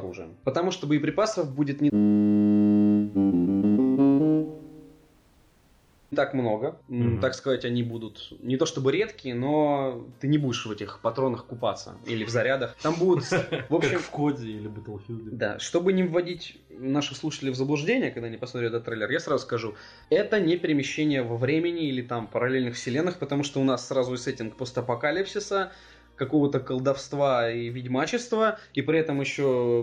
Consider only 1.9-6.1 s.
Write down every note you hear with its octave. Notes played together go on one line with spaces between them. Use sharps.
G#2
G2
F2
G2
G#2
C3
C#3
D#3